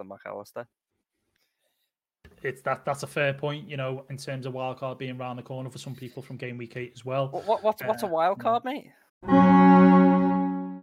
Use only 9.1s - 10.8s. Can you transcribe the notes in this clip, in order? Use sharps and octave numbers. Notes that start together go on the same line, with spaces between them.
F#3 C#4